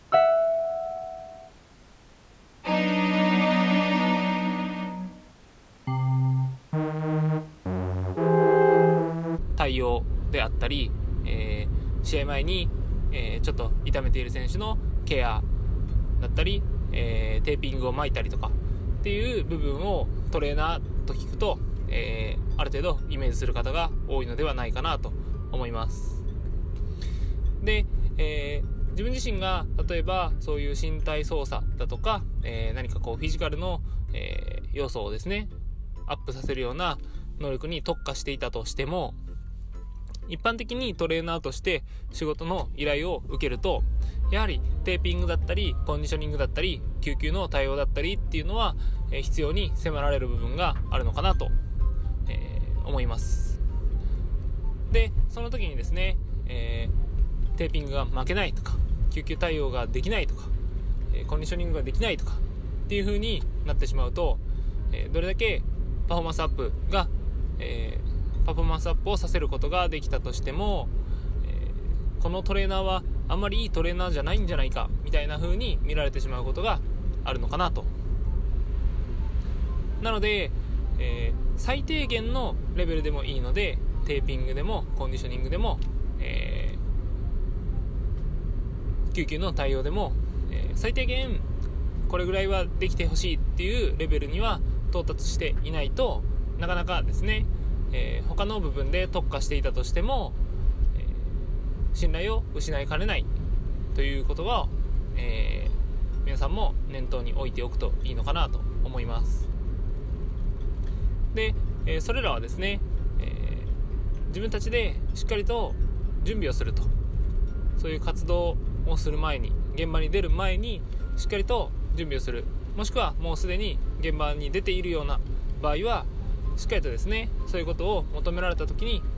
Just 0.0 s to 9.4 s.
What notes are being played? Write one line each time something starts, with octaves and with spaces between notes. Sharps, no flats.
E5 F#5 E6
F#3 B3 D4 D#4
C3
D#3
F#2
E3 G4 G#4 C5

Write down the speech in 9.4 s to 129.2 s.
対応であったり、えー、試合前に、えー、ちょっと痛めている選手のケアだったり、えー、テーピングを巻いたりとかっていう部分をトレーナーと聞くと、えー、ある程度イメージする方が多いのではないかなと思います。で、えー、自分自身が例えばそういう身体操作だとか、えー、何かこうフィジカルの、えー、要素をですね、アップさせるような能力に特化していたとしても、一般的にトレーナーとして仕事の依頼を受けると、やはりテーピングだったり、コンディショニングだったり、救急の対応だったりっていうのは、え必要に迫られる部分があるのかなとえー、思います。で、その時にですね、えー、テーピングが負けないとか、救急対応ができないとか、えコンディショニングができないとか、っていう風になってしまうと、えどれだけパフォーマンスアップが、えパフォーマンスアップをさせることができたとしても、えこのトレーナーはあんまりいいトレーナーじゃないんじゃないか、みたいな風に見られてしまうことがあるのかなと。なので、えー、最低限のレベルでもいいので、テーピングでも、コンディショニングでも、えー、救急の対応でも、えー、最低限、これぐらいはできてほしいっていうレベルには到達していないとなかなかですね、えー、他の部分で特化していたとしても、えー、信頼を失いかねないということは、え、皆さんも念頭に置いておくといいのかなと思います。で、えそれらはですね、え自分たちでしっかりと準備をすると。そういう活動をする前に現場に出る前にしっかりと準備をする。もしくはもうすでに現場に出ているような場合はしっかりとですねそういうことを求められた時に